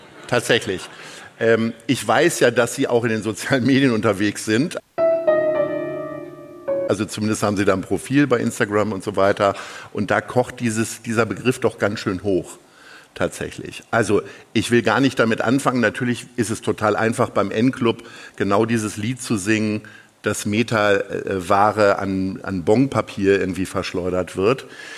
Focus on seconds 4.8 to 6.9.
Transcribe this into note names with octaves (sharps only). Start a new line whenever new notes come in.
E5
D#5
D5
C#5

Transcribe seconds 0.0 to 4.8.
tatsächlich. Ähm, ich weiß ja, dass Sie auch in den sozialen Medien unterwegs sind.